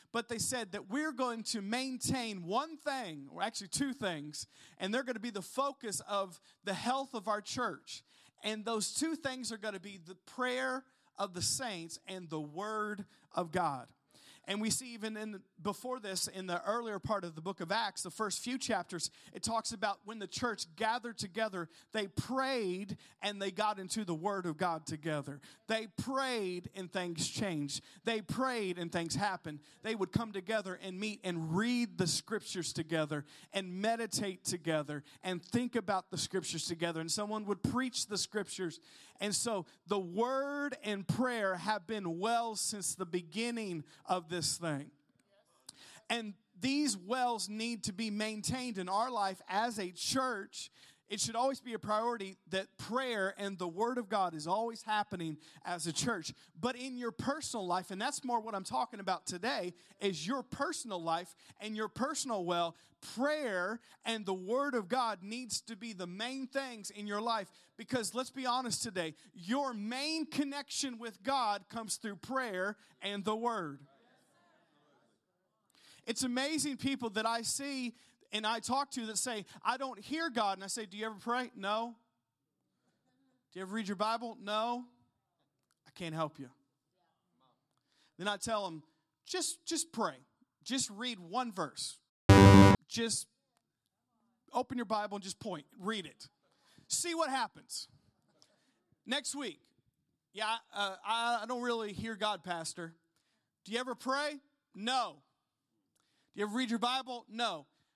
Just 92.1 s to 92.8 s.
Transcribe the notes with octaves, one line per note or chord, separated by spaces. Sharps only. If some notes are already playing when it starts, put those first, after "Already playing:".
G2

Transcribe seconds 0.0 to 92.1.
but they said that we're going to maintain one thing or actually two things and they're going to be the focus of the health of our church. And those two things are going to be the prayer of the saints and the word of god and we see even in before this in the earlier part of the book of Acts, the first few chapters, it talks about when the church gathered together, they prayed and they got into the word of God together. They prayed and things changed. They prayed and things happened. They would come together and meet and read the scriptures together and meditate together and think about the scriptures together. And someone would preach the scriptures. And so the word and prayer have been well since the beginning of this thing. And these wells need to be maintained in our life as a church it should always be a priority that prayer and the Word of God is always happening as a church. But in your personal life, and that's more what I'm talking about today, is your personal life and your personal well, prayer and the Word of God needs to be the main things in your life. Because let's be honest today, your main connection with God comes through prayer and the Word. It's amazing people that I see and I talk to that say, I don't hear God. And I say, Do you ever pray? No. Do you ever read your Bible? No. I can't help you. Then I tell them, just, just pray. Just read one verse.